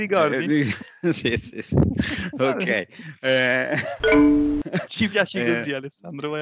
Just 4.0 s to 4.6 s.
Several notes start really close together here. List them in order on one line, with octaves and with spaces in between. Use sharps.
A4 D#5 D4